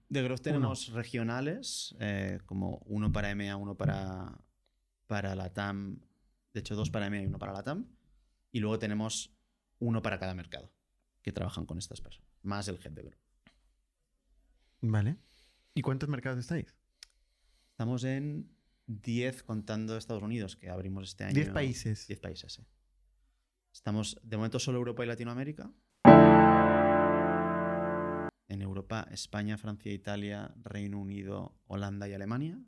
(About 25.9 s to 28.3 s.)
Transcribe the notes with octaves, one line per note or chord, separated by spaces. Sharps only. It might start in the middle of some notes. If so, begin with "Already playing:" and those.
F2 D3 A3 E4